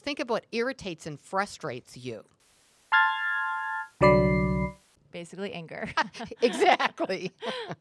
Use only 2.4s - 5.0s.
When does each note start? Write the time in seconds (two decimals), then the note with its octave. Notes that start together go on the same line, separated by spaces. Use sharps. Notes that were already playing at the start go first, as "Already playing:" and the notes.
2.92 A5 C6 F6 G#6 A6
4.01 C2 D3 F#3 D5 B5 C7